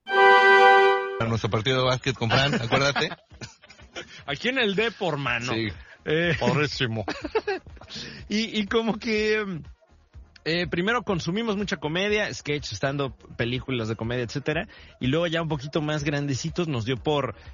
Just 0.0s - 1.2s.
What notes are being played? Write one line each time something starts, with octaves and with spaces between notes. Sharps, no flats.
G4 B4 G5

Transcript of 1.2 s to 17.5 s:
para nuestro partido de básquet con Fran, acuérdate. Aquí en el D por mano. Sí. Eh, y, y como que eh, primero consumimos mucha comedia, sketch, stand-up, películas de comedia, etcétera, y luego ya un poquito más grandecitos nos dio por